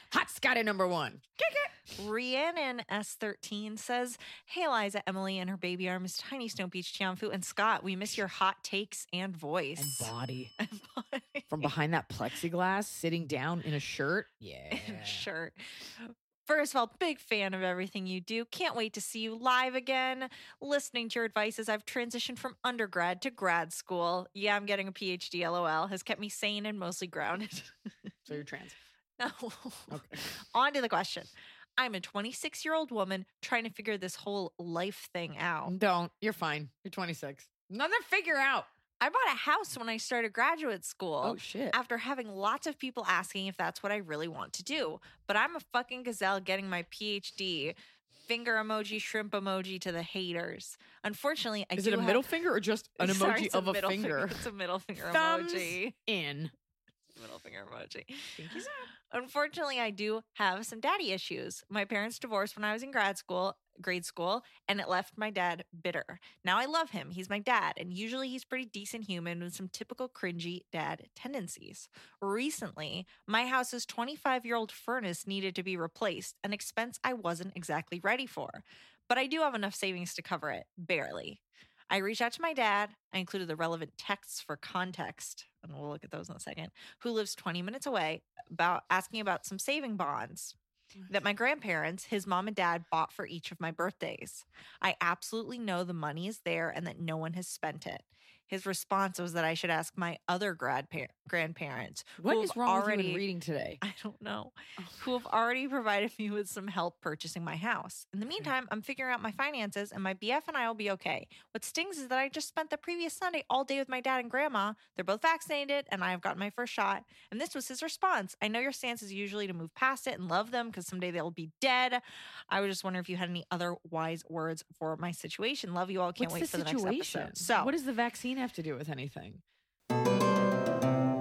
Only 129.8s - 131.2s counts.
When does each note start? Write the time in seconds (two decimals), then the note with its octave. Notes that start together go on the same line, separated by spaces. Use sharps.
129.90 B2 A4
130.05 G3 B4
130.20 G3 C5
130.36 B2
130.52 C3
130.66 E2
130.82 C3